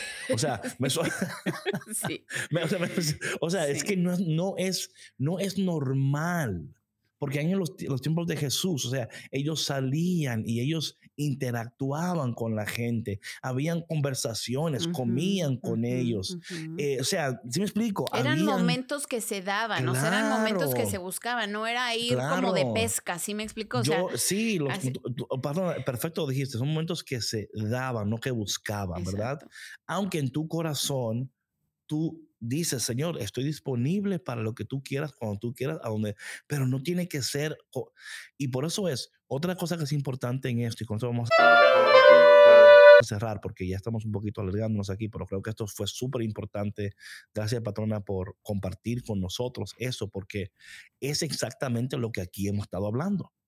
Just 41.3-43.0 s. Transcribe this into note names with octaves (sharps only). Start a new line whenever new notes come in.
E5
E2 D5 F5
D5
C5 E5
B2 A3
D5
C5
B4 D5
E2
B2 A3